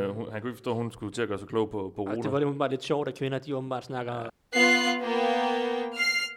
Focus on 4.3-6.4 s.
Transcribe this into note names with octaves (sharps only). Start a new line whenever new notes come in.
B3 F4 F5 F#6 C7
A#3 B3 G5
F6 C7